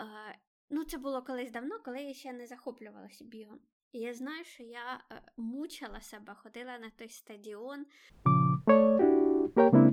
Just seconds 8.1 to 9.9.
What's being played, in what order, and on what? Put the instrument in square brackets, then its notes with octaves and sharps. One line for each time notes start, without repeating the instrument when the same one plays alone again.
[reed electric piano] A#2 C#3 F3 D6
A3 C#5 D5
D4 E4 F#4 G4
A#3 G4 A#4 C#5 G5
C#3 G#3 A#3 C4 D4 E4